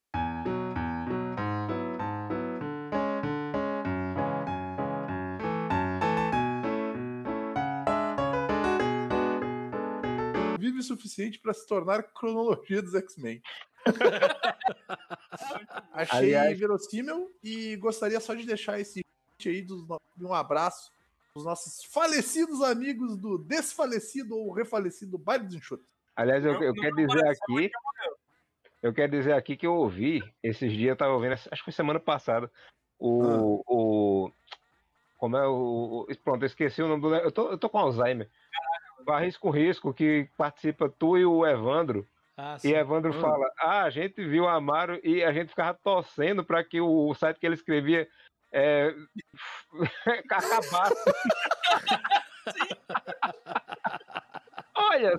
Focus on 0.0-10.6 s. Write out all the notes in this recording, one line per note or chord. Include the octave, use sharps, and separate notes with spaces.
E2 G#5
B2 F#3
E2
B2 F#3
G#2
F#3 B3 E4
G#2 A5
F#3 B3 E4
D3
G#3 C#4
D3
G#3 C#4
F#2
C#3 E3 G#3 C#4
F#2 G#5
C#3 E3 G#3 C#4
F#2
E3 A3
F#2 A5
E3 A3 A5
A5
B2 G#5
A3 C#4 E4
B2
A3 C#4 E4
C#3 F#5
G#3 D4 E5
C#3 C#5
B4
G#3 D4 A4
F#4
B2 G#4
G#3 B3 D4 F#4
B2 G#4
G#3 B3 D4 A4
B2 G#4
A4
F#3 A3 D4 G#4